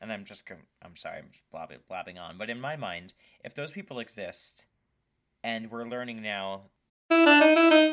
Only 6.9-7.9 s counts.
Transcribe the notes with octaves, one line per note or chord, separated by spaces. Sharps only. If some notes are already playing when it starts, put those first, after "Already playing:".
E4
D4
D#4
E4
D#4